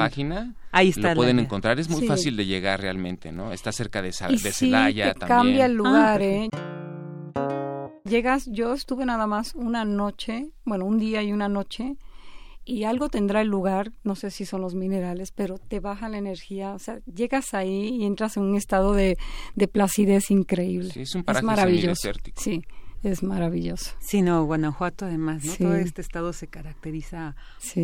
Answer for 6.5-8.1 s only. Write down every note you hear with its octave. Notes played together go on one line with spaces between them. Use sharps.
D3 F3
C#3 B3
D#4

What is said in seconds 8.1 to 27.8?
Llegas, yo estuve nada más una noche, bueno, un día y una noche, y algo tendrá el lugar, no sé si son los minerales, pero te baja la energía, o sea, llegas ahí y entras en un estado de, de placidez increíble. Sí, es un paraje maravilloso. semidesértico. Sí, es maravilloso. Sí, no, Guanajuato además, ¿no? Sí. Todo este estado se caracteriza Sí.